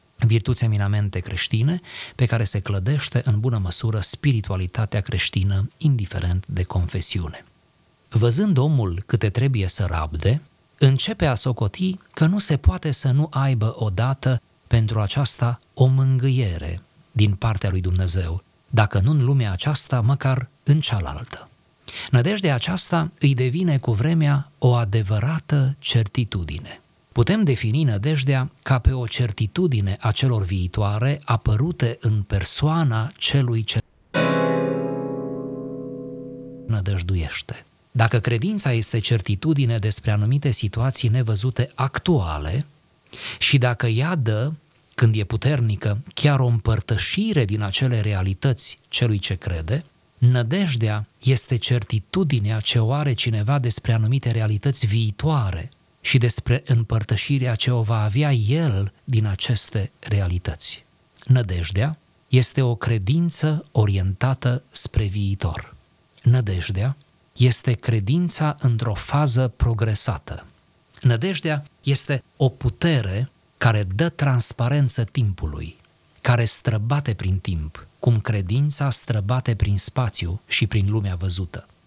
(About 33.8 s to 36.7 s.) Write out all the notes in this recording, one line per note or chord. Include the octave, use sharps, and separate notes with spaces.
C3 E3 G3 G#3 C#4 B4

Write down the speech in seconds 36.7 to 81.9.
nădăjduiește. Dacă credința este certitudine despre anumite situații nevăzute actuale și dacă ea dă, când e puternică, chiar o împărtășire din acele realități celui ce crede, nădejdea este certitudinea ce o are cineva despre anumite realități viitoare și despre împărtășirea ce o va avea el din aceste realități. Nădejdea este o credință orientată spre viitor. Nădejdea este credința într-o fază progresată. Nădejdea este o putere care dă transparență timpului, care străbate prin timp, cum credința străbate prin spațiu și prin lumea văzută.